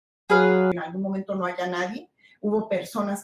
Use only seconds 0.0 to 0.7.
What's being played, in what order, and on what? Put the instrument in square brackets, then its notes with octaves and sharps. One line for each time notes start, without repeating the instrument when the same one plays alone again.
[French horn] F#3 [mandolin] G#4 B4 F5